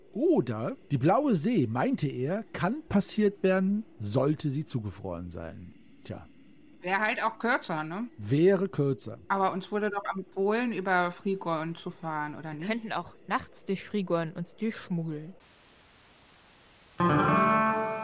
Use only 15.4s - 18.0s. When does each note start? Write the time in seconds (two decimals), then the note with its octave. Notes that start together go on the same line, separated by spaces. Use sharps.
17.00 F3
17.09 D3
17.19 G3
17.28 A3